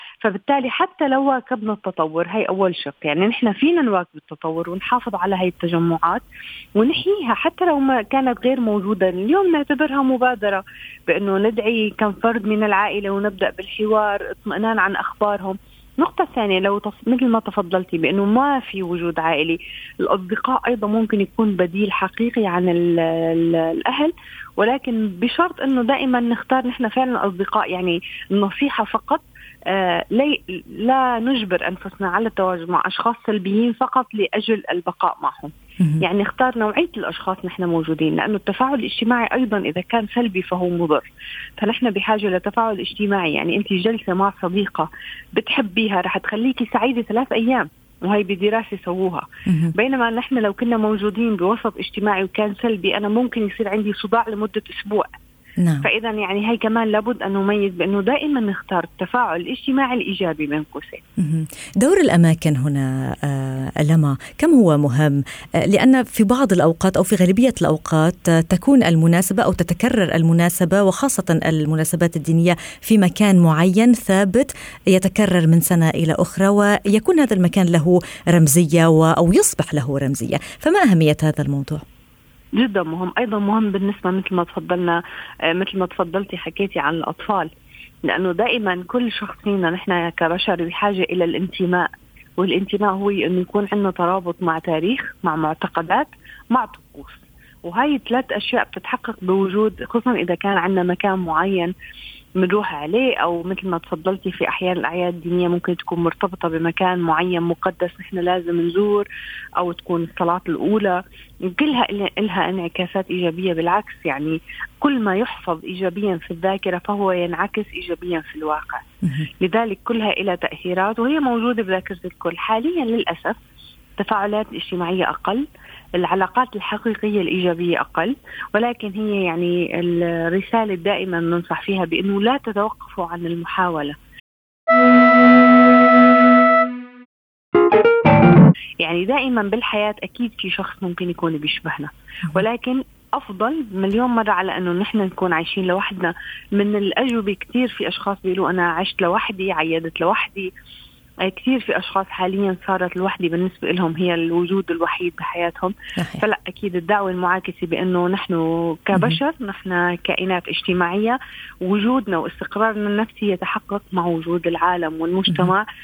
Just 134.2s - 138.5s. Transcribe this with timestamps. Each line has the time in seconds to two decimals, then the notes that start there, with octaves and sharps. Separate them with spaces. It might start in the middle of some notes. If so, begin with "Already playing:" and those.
134.68 B3 E5
137.55 F4 G#4
137.72 G#4 A4 D#5 G#5
137.85 A#4
138.05 D#2 A2 C#5 D5 G5 A5
138.22 D#2 F3 A#3 F4 G5
138.35 D#3 F3 F#3 A3 C4 D4